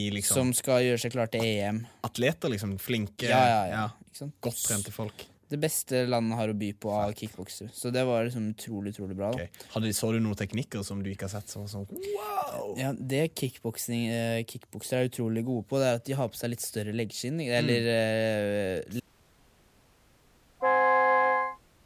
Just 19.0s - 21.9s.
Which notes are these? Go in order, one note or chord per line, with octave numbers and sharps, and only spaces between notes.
C4 F#5 G#5 C6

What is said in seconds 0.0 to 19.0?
liksom som skal gjøre seg klar til EM. Atleter, liksom. Flinke. Ja? Godt trente folk. Det beste landet har å by på av kickboksere. Så det var liksom utrolig, utrolig bra. Da. Ok. Hadde, så du noen teknikker som du ikke har sett? Sånn, sånn. Ja, Det eh, kickboksere er utrolig gode på, det er at de har på seg litt større leggskinn. Eller mm.